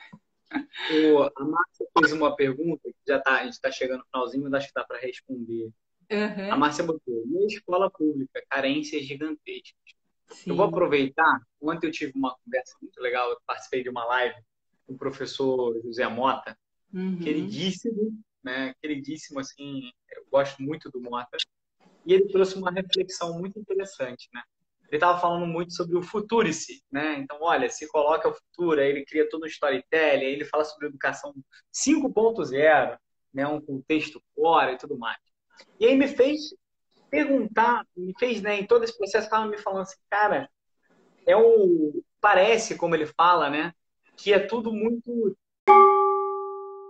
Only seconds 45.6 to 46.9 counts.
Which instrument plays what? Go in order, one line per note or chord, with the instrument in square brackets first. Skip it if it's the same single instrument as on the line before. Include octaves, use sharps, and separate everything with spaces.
[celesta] G4 G#5 D6